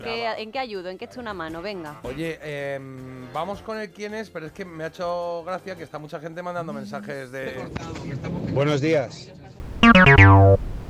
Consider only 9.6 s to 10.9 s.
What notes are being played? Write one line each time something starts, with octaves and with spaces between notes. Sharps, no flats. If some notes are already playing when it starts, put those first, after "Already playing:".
A#3
F#3
C#3
G2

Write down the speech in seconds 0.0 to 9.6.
¿Qué-. ¿En qué ayudo? ¿En qué echo una mano? Venga. Oye, em, vamos con el quién es, pero es que me ha hecho gracia que está mucha gente mandando mensajes de... Buenos días